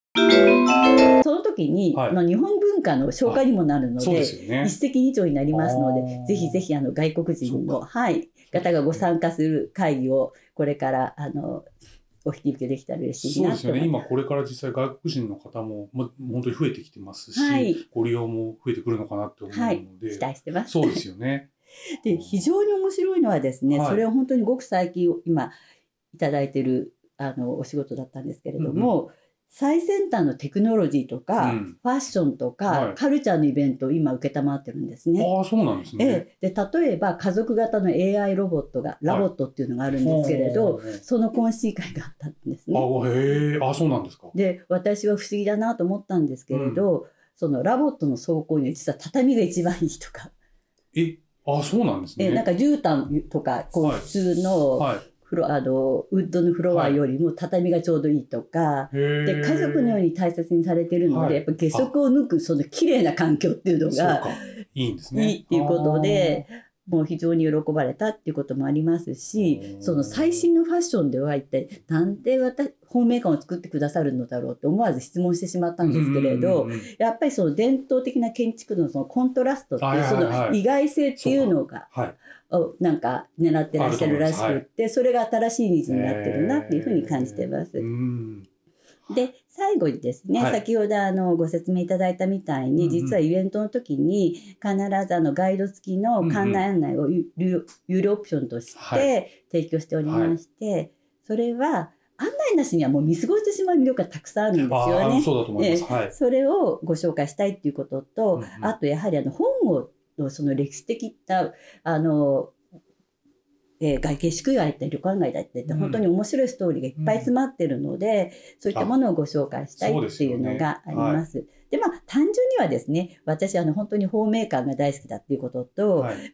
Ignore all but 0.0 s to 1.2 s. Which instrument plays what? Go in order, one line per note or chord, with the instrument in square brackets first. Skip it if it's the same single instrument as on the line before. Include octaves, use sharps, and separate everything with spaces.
[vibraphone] A#3 E4 F4 G4 E5
G#3 F4 G4 B4 C#5 E5
B3 C6
C4 D#5 F#5 A5 E6
C4 E4 A4 C5 C#5
C4 A#4 C5 D#5 E5 A5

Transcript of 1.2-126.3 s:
その時に、はい。あの日本文化の紹介にもなるので、ね。一。石二鳥になりますのあで、ー。ぜひぜひあの外国人その、はい、方がご参加する会議をこれからあのお引き受けできたら嬉しいそうですよね。今これから実際外国人の方も、ま、本当に増えてきてますし、はいご利用も増えてくるのかなって思うはいので、期待してます。そうですよね。で、非常に面白いのはですね、はいそれを本当にごく最近今いただいてるあのお仕事だったんですけれども、最先端のテクノロジーとか、うんファッションとか、はいカルチャーのイベントを今受けたまってるんですね。ああ、そうなんですね。ええ、で例えば家族型の AI ロボットが、 LOVOT っていうのがあるんですけれど、その懇親会があったんですね。あ、へえ、あ、そうなんですか。で、私は不思議だなと思ったんですけれど、そのラボットの走行には実は畳が一番いいとか、え、あ、そうなんですね。えなんか絨毯とか、こうはい普通のはい。フロ、あの、ウッドのフロアよりも畳がちょうどいいとか、へえ。で、家族のように大切にされてるので、はいやっぱ下足を抜くその綺麗な環境っていうのが。いいんですね。いいっていうことで、もう非常に喜ばれたっていうこともありますしう、ん。その最新のファッションでは一体なんで私、方面感を作ってくださるのだろうって思わず質問してしまったんですけれど、やっぱりその伝統的な建築のそのコントラストっていう、その意外性っていうのが、はい。をなんか狙ってらっしゃるらしくって、それが新しいニーズになってるなっていうふうに感じてます。うん。で、最後にですね、はい。先ほどあのご説明いただいたみたいに、うんうん。実はイベントの時に必ずあのガイド付きの館内案内を有料オプションとしはて提供しておりまして、それは案内なしにはもう見過ごしてしまう魅力がたくさんあるんですあよね。あそうだと思います。はい。それをご紹介したいっていうことと、うんうん。あとやはりあの本をのその歴史的なあの、えー外形宿街だったり旅館街だったりってうん本当に面白いストーリーがいっぱい詰まってるので、そういったものをご紹介したいっていうのがあります。でまあ単純にはですね、私あの本当に方面館が大好きだっていうことと、はい。